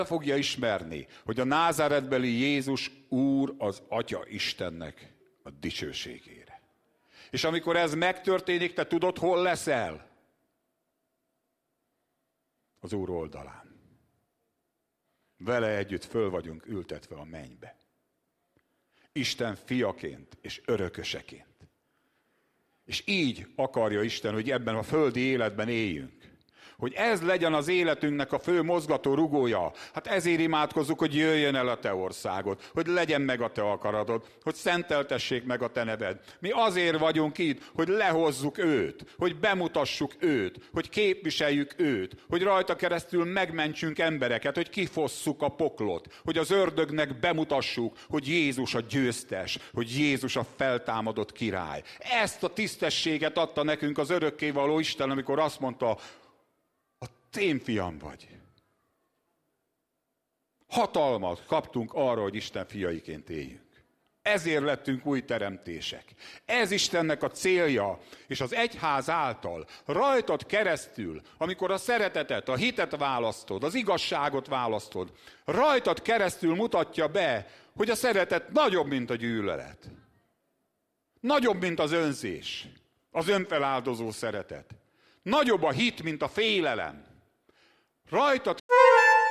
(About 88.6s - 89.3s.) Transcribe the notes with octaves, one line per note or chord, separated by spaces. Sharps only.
B4
C5
A#5
A#4
A5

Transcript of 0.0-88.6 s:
fogja ismerni, hogy a názáretbeli Jézus Úr az Atya Istennek a dicsőségére. És amikor ez megtörténik, te tudod, hol leszel? Az Úr oldalán. Vele együtt föl vagyunk ültetve a mennybe. Isten fiaként és örököseként. És így akarja Isten, hogy ebben a földi életben éljünk. Hogy ez legyen az életünknek a fő mozgató rugója. Hát ezért imádkozzuk, hogy jöjjön el a te országod, hogy legyen meg a te akaratod, hogy szenteltessék meg a te neved. Mi azért vagyunk itt, hogy lehozzuk őt, hogy bemutassuk őt, hogy képviseljük őt, hogy rajta keresztül megmentsünk embereket, hogy kifosszuk a poklot, hogy az ördögnek bemutassuk, hogy Jézus a győztes, hogy Jézus a feltámadott király. Ezt a tisztességet adta nekünk az örökkévaló Isten, amikor azt mondta, én fiam vagy. Hatalmat kaptunk arra, hogy Isten fiaiként éljünk. Ezért lettünk új teremtések. Ez Istennek a célja, és az egyház által, rajtad keresztül, amikor a szeretetet, a hitet választod, az igazságot választod, rajtad keresztül mutatja be, hogy a szeretet nagyobb, mint a gyűlölet. Nagyobb, mint az önzés, az önfeláldozó szeretet. Nagyobb a hit, mint a félelem. Rajtad